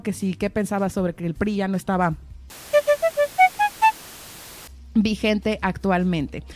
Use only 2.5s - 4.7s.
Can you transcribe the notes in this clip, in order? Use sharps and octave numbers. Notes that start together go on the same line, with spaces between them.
D5
D5
E5
D5
F#5
G#5
A5